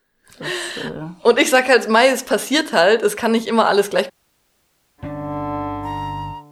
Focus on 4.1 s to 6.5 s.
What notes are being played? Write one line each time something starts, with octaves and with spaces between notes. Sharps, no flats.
G1 D3 C#4 D4 D5
A#5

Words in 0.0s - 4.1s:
äh und ich sag halt, Mai, es passiert halt, es kann nicht immer alles gleich